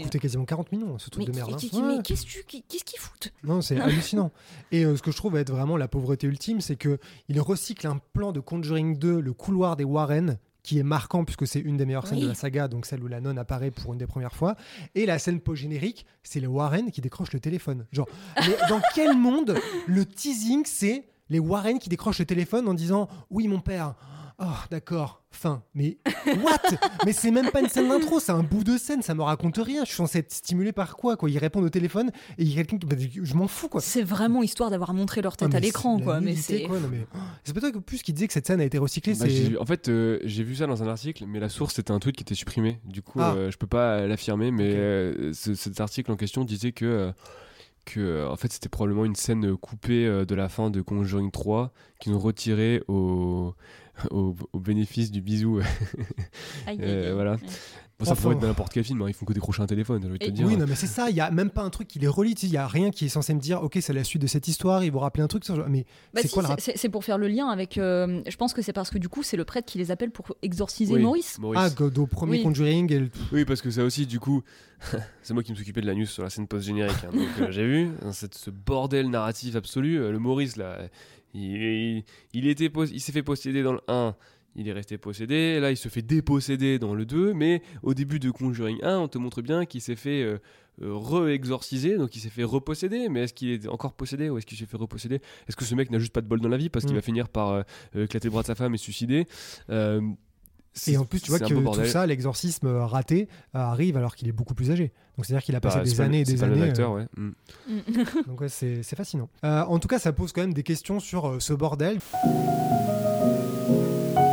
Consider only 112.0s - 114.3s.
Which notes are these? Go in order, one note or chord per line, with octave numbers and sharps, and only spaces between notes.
F#5
C3 D#3 F#3 A#3 F5
F#5
F5
F#5
A#2 G#3 F5
D#5
D#5
C3 F#3 A#3 D#5
C#3 F3 A#3
C#3 F#5